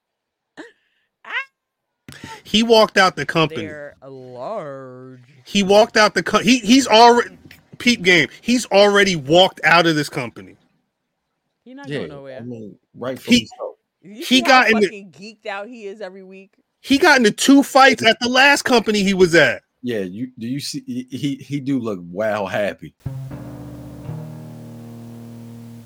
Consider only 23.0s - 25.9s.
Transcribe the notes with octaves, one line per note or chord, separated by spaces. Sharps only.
C3
C#2 B2 F3 D4
A#2 D#3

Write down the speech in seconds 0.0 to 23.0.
He walked out the company. They're large. He walked out the co- he he's already peep game. He's already walked out of this company. You're not Yeah, going nowhere. I mean, rightfully He- so. He got in the- fucking geeked out he is every week. He got into two fights at the last company he was at. Yeah, you do you see? He he, he do look wow happy.